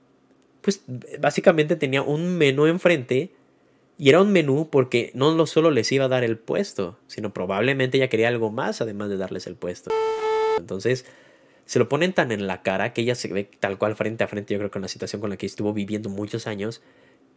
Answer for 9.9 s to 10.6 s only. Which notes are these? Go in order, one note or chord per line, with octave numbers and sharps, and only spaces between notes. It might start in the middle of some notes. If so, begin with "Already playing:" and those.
Already playing: A4
A4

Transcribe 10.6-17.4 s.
Entonces, se lo ponen tan en la cara que ella se ve tal cual frente a frente, yo creo, con la situación con la que estuvo viviendo muchos años